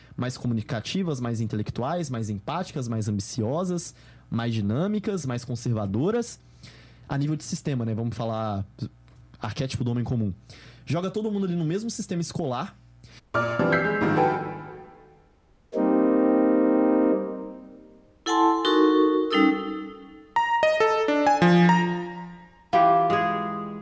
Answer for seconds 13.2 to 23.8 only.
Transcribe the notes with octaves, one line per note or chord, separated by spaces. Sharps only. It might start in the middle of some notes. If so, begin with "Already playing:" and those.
A#2 D5 F6
E3 F3 G3 C4 D4
E6 F6 G6 B6 C7
G#3
G#1 G2 D#3 F3
F#4 A4 B4 G5 G#5
G3 A#3 C4 D#4
E4 A4 F#5 G#5 A5 C6
D#4 F#4 A4 A#4 C#6
G3 C#4 D#4 A4 D#6 E6
A#5
D#5
A4
D4
G#5
F3
A#5
E3 F4 G4
G#3 G#4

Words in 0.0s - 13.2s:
mais comunicativas, mais intelectuais, mais empáticas, mais ambiciosas, mais dinâmicas, mais conservadoras, a nível de sistema, né? Vamos falar arquétipo do homem comum. Joga todo mundo ali no mesmo sistema escolar,